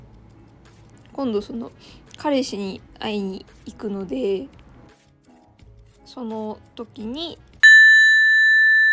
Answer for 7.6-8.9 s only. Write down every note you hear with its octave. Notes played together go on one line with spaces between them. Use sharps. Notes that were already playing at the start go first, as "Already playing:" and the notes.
A6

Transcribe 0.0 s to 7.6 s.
今度その彼氏に会いに行くのでその時に